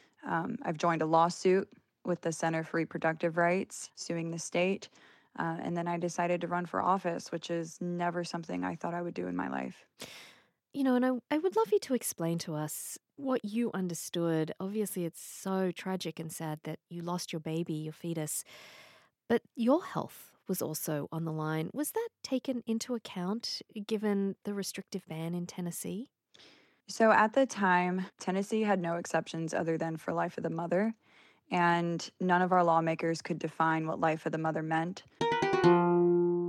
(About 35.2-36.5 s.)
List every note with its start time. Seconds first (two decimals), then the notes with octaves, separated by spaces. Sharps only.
35.21 A#4
35.32 B4
35.42 G4
35.53 F#4
35.64 F3